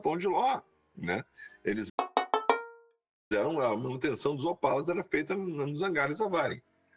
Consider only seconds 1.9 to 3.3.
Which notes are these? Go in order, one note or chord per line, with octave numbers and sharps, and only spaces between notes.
F#4
F#4
A4
A#4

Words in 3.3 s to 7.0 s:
eram, a manutenção dos Opalas era feita nos hangares Varig